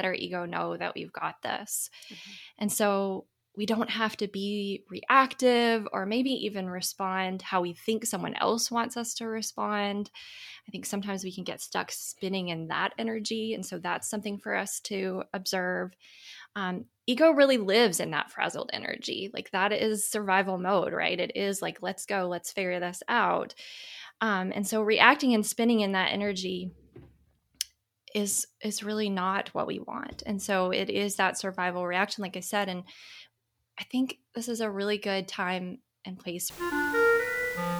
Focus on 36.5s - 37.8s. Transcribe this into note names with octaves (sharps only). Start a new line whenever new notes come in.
F4
D4
A#4
B4
F3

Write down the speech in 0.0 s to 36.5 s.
our ego know that we've got this mm-hmm. and so we don't have to be reactive or maybe even respond how we think someone else wants us to respond. I think sometimes we can get stuck spinning in that energy. And so that's something for us to observe. Um, ego really lives in that frazzled energy. Like that is survival mode, right? It is like, let's go, let's figure this out. Um, and so reacting and spinning in that energy is is really not what we want. And so it is that survival reaction, like I said. And I think this is a really good time and place